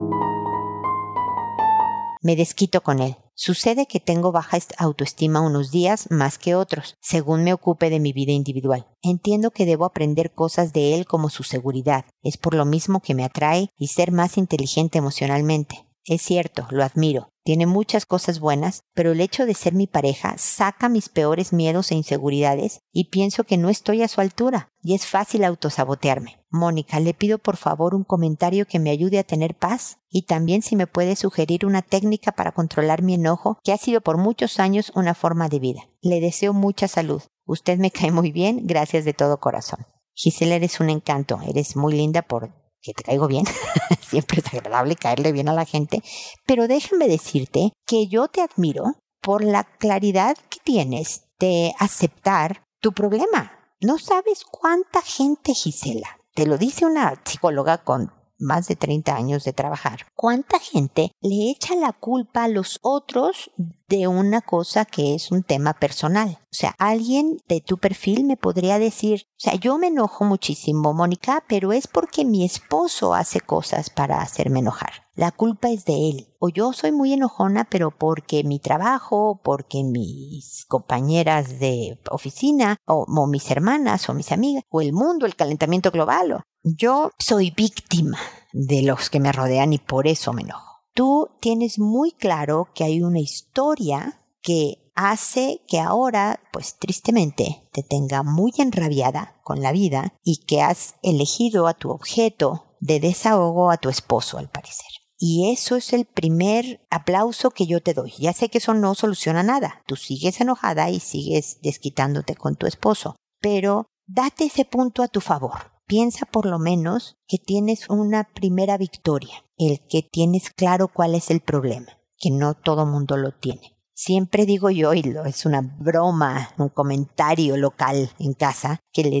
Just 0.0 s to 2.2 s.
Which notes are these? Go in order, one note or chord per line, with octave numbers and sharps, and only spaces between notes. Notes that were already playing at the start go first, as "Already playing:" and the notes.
Already playing: G#2 E3 G#3
B5
A#5
A#5
B5
C6
B5
B5
A#5
A5
A#5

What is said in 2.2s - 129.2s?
Me desquito con él. Sucede que tengo baja autoestima unos días más que otros, según me ocupe de mi vida individual. Entiendo que debo aprender cosas de él como su seguridad. Es por lo mismo que me atrae y ser más inteligente emocionalmente. Es cierto, lo admiro, tiene muchas cosas buenas, pero el hecho de ser mi pareja saca mis peores miedos e inseguridades y pienso que no estoy a su altura y es fácil autosabotearme. Mónica, le pido por favor un comentario que me ayude a tener paz y también si me puede sugerir una técnica para controlar mi enojo que ha sido por muchos años una forma de vida. Le deseo mucha salud. Usted me cae muy bien, gracias de todo corazón. Gisela, eres un encanto, eres muy linda por que te caigo bien, siempre es agradable caerle bien a la gente, pero déjame decirte que yo te admiro por la claridad que tienes de aceptar tu problema. No sabes cuánta gente, Gisela, te lo dice una psicóloga con más de 30 años de trabajar, ¿cuánta gente le echa la culpa a los otros de una cosa que es un tema personal? O sea, alguien de tu perfil me podría decir, o sea, yo me enojo muchísimo, Mónica, pero es porque mi esposo hace cosas para hacerme enojar. La culpa es de él. O yo soy muy enojona, pero porque mi trabajo, porque mis compañeras de oficina, o, mis hermanas, o mis amigas, o el mundo, el calentamiento global, o yo soy víctima de los que me rodean y por eso me enojo. Tú tienes muy claro que hay una historia que hace que ahora, pues tristemente, te tenga muy enrabiada con la vida y que has elegido a tu objeto de desahogo a tu esposo, al parecer. Y eso es el primer aplauso que yo te doy. Ya sé que eso no soluciona nada. Tú sigues enojada y sigues desquitándote con tu esposo. Pero date ese punto a tu favor piensa por lo menos que tienes una primera victoria, el que tienes claro cuál es el problema, que no todo mundo lo tiene. Siempre digo yo, y lo, es una broma, un comentario local en casa, que le